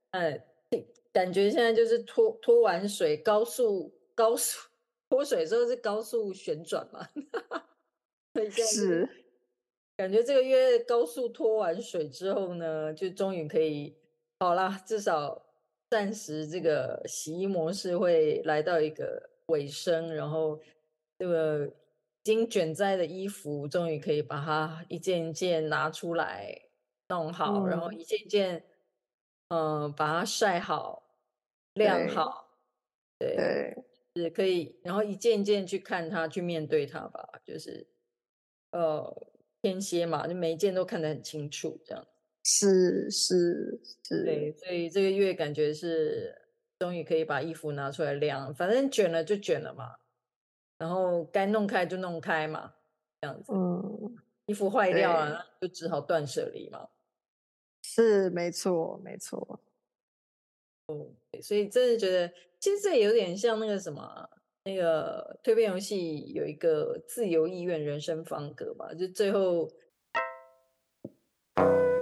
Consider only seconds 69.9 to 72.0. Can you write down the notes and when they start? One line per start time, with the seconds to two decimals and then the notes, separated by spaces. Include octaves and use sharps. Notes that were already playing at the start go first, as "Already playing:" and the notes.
70.15 C5 E5 A#5
71.57 F#2 D#3 B4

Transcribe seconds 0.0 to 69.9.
哎，感觉现在就是拖拖完水，高速高速脱水之后是高速旋转嘛？是，感觉这个月高速脱完水之后呢，就终于可以好啦，至少暂时这个洗衣模式会来到一个尾声，然后这个已经卷在的衣服终于可以把它一件一件拿出来弄好，嗯、然后一件一件嗯、呃、把它晒好。晾好，对，对，是可以，然后一件一件去看它，去面对它吧。就是，呃，天蝎嘛，就每一件都看得很清楚，这样。是是是，对，所以这个月感觉是终于可以把衣服拿出来晾，反正卷了就卷了嘛，然后该弄开就弄开嘛，这样子。嗯，衣服坏掉了，就只好断舍离嘛。是，没错，没错。所以真的觉得，其实这有点像那个什么，那个蜕变游戏有一个自由意愿人生方格吧，就最后